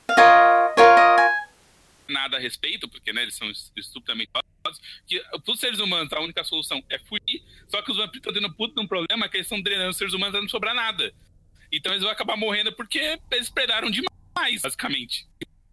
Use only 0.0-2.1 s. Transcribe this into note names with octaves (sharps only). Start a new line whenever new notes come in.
F5
F4 A#4 C#5 D#5
F4 A#4 C#5
D#5
G#5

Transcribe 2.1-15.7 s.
nada a respeito, porque né, eles são es- estupidamente que pros seres humanos a única solução é fugir, só que os vampiros estão tendo um puto de um problema que eles estão drenando os seres humanos pra não sobrar nada. Então eles vão acabar morrendo porque eles predaram demais, basicamente.